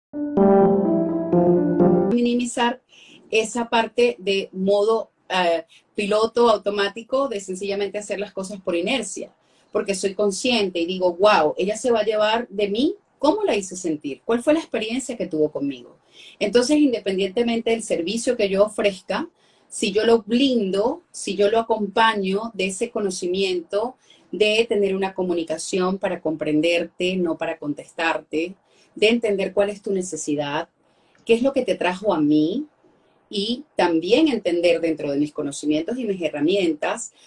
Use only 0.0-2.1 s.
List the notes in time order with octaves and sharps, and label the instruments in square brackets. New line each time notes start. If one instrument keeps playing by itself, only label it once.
[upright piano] D4
[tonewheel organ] G3 [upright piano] A3
[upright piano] F3
E4
E4
[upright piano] E3 [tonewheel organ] F3
[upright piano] D4
[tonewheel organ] F3 [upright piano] G3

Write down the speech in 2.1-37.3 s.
minimizar esa parte de modo eh, piloto automático de sencillamente hacer las cosas por inercia, porque soy consciente y digo, wow, ella se va a llevar de mí, ¿cómo la hice sentir? ¿Cuál fue la experiencia que tuvo conmigo? Entonces, independientemente del servicio que yo ofrezca, si yo lo blindo, si yo lo acompaño de ese conocimiento, de tener una comunicación para comprenderte, no para contestarte, de entender cuál es tu necesidad, qué es lo que te trajo a mí, y también entender dentro de mis conocimientos y mis herramientas